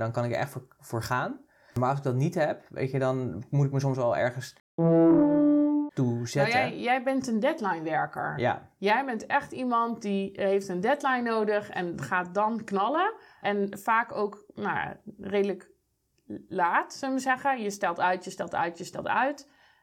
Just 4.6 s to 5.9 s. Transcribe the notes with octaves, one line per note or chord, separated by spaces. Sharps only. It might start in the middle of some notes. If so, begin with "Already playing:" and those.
E3
D4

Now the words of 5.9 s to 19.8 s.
toe zetten. Nou, jij, jij bent een deadline werker. Ja. Jij bent echt iemand die heeft een deadline nodig en gaat dan knallen. En vaak ook nou, redelijk laat, zullen we zeggen. Je stelt uit, je stelt uit, je stelt uit.